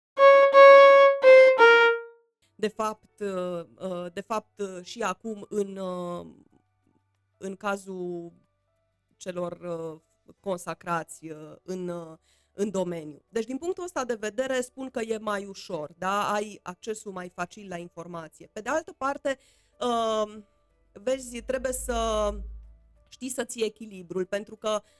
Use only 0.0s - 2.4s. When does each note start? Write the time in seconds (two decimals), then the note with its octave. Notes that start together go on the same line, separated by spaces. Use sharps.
0.19 C#5
0.53 C#5
1.23 C5
1.58 A#4